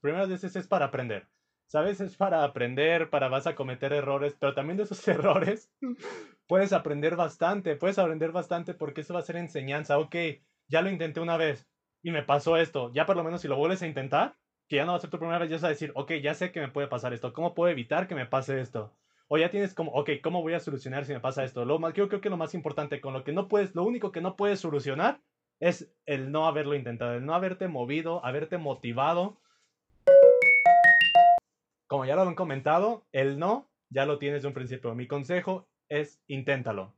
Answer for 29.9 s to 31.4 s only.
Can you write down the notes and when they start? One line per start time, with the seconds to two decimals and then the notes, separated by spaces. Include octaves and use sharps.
30.07 C#5
30.23 B4
30.42 C#7
30.66 F5
30.84 A#6
31.01 F7
31.15 F5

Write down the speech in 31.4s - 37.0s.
Como ya lo han comentado, el no ya lo tienes de un principio. Mi consejo es inténtalo.